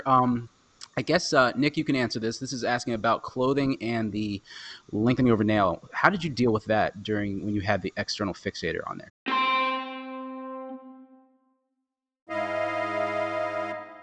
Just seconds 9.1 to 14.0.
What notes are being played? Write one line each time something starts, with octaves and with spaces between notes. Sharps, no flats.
C4 C6
G#2 E4 D#5 F5